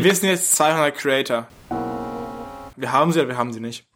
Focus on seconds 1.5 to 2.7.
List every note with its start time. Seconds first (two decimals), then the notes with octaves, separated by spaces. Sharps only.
1.71 B1 C#3 A#3 C4 C#4 E4 F#5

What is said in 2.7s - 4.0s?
Wir haben sie oder wir haben sie nicht.